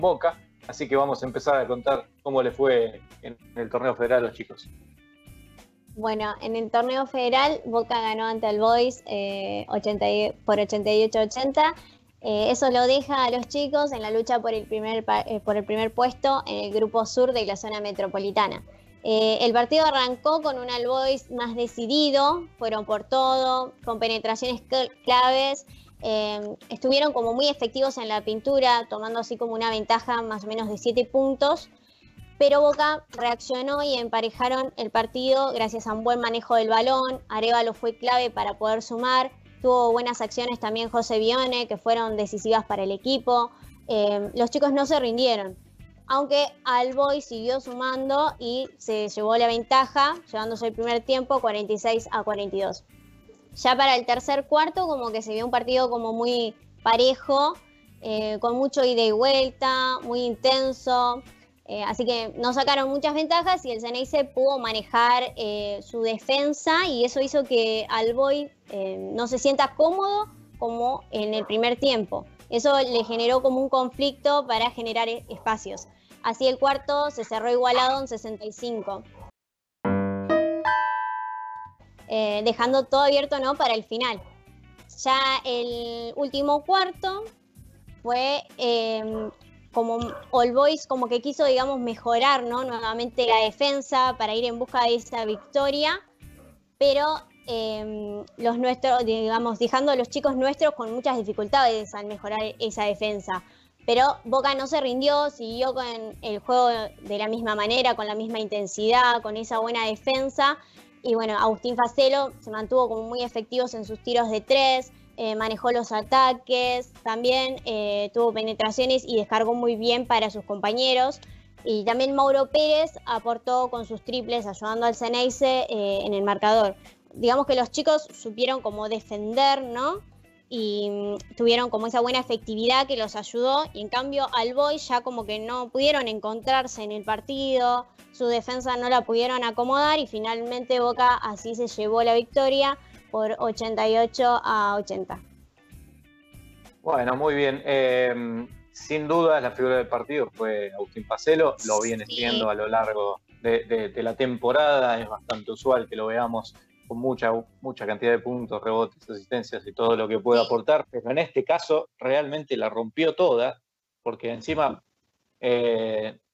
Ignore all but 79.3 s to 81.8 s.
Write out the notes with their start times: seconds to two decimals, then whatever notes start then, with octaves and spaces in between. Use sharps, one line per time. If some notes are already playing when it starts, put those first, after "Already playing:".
79.85 G2
80.30 E4 D#5
80.65 A5 B5 G6